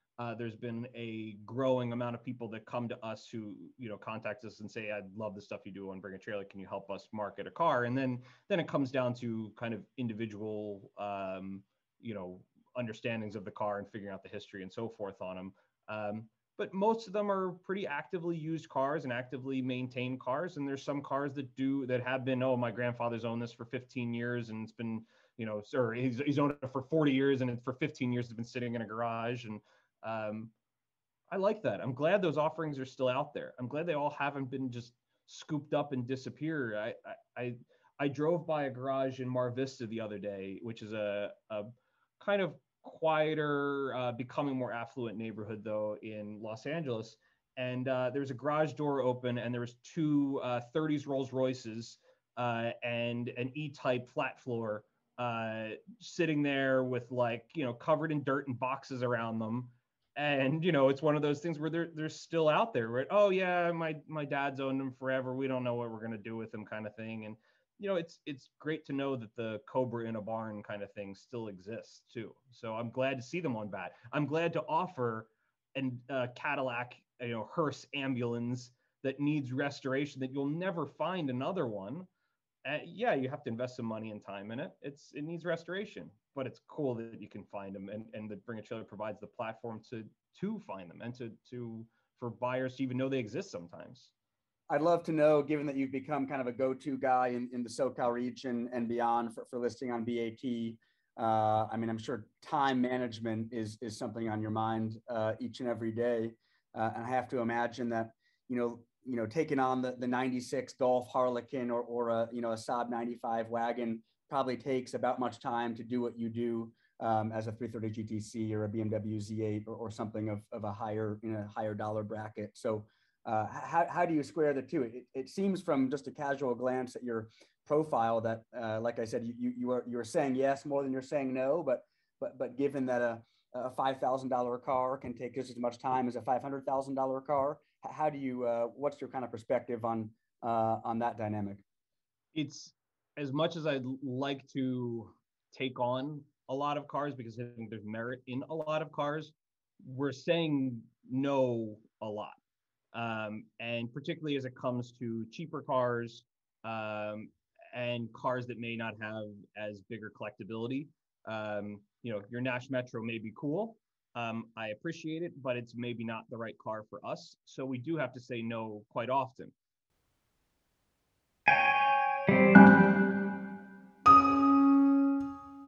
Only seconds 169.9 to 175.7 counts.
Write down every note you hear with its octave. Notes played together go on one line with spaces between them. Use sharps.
C#5 G5 G#5
G3 C4
G3 G#5 F#6 G6
C#4 D#6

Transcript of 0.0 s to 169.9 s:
uh, there's been a growing amount of people that come to us who you know contact us and say i love the stuff you do on bring a trailer. Can you help us market a car? And then then it comes down to kind of individual um, you know understandings of the car and figuring out the history and so forth on them um, but most of them are pretty actively used cars and actively maintained cars and there's some cars that do that have been oh my grandfather's owned this for 15 years and it's been you know or he's, he's owned it for 40 years and for 15 years it's been sitting in a garage and um, i like that. I'm glad those offerings are still out there. I'm glad they all haven't been just scooped up and disappeared. I i i, I drove by a garage in mar vista the other day which is a, a kind of quieter, uh, becoming more affluent neighborhood though in Los Angeles. And uh, there was a garage door open, and there was two uh, 30s Rolls Royces uh, and an E-type flat floor uh, sitting there with like you know covered in dirt and boxes around them. And you know it's one of those things where they're they're still out there, right? Oh yeah, my my dad's owned them forever. We don't know what we're gonna do with them, kind of thing. And you know, it's it's great to know that the Cobra in a barn kind of thing still exists too. So I'm glad to see them on bat. I'm glad to offer an uh, Cadillac, you know, hearse ambulance that needs restoration that you'll never find another one. Uh, yeah, you have to invest some money and time in it. It's it needs restoration, but it's cool that you can find them, and and the Bring a Trailer provides the platform to to find them and to to for buyers to even know they exist sometimes. I'd love to know, given that you've become kind of a go-to guy in, in the SoCal region and beyond for, for listing on BAT. Uh, I mean, I'm sure time management is is something on your mind uh, each and every day, uh, and I have to imagine that you know you know taking on the, the 96 Golf Harlequin or or a you know a Saab 95 wagon probably takes about much time to do what you do um, as a 330 GTC or a BMW Z8 or, or something of, of a higher in a higher dollar bracket. So uh, how, how do you square the two? It, it seems from just a casual glance at your profile that, uh, like I said, you, you, are, you are saying yes more than you're saying no, but, but, but given that a, a $5,000 car can take just as much time as a $500,000 car, how do you, uh, what's your kind of perspective on, uh, on that dynamic? It's as much as I'd like to take on a lot of cars because I think there's merit in a lot of cars, we're saying no a lot um, and particularly as it comes to cheaper cars um, and cars that may not have as bigger collectability. Um, you know, your Nash Metro may be cool. Um, I appreciate it, but it's maybe not the right car for us. So we do have to say no quite often.